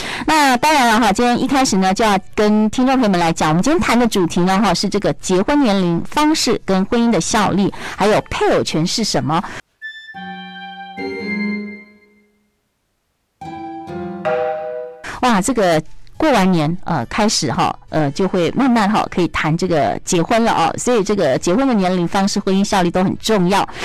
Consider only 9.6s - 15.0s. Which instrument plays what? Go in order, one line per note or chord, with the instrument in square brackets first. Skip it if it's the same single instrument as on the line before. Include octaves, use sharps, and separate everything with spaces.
[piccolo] A6
[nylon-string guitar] F#3 [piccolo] G5
[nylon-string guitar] C#4 G4 A#4 [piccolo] C7
[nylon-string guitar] F#3 G#3 F4
[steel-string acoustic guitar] E4 G5
F3 G3 F4
[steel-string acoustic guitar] B4 [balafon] D#5 G5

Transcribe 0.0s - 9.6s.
那当然了哈，今天一开始呢，就要跟听众朋友们来讲，我们今天谈的主题呢哈，是这个结婚年龄方式跟婚姻的效力，还有配偶权是什么？